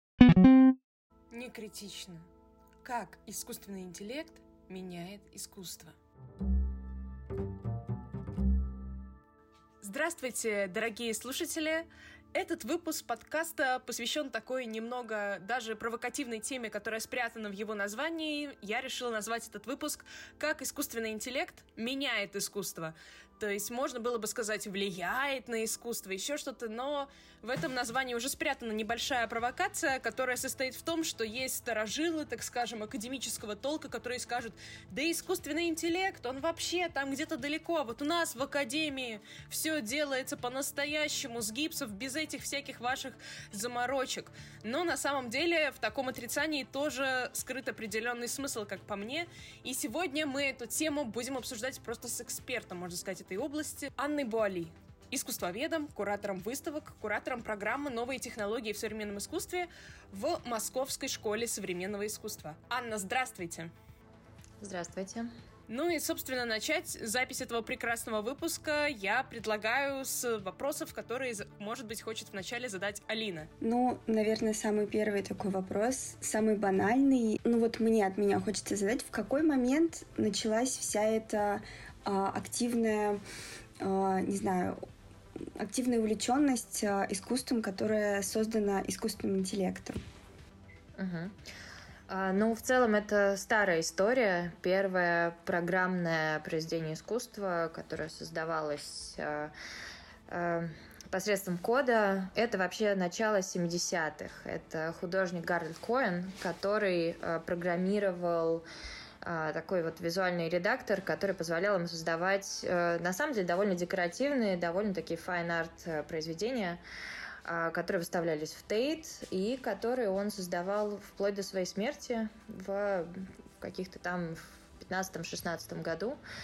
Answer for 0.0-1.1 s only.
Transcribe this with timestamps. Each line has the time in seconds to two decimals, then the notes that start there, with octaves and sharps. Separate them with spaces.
0.21 B3
0.29 E3
0.36 F#3
0.44 C4